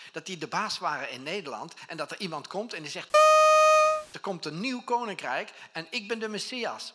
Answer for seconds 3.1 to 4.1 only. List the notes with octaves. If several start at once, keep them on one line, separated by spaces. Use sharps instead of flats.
D#5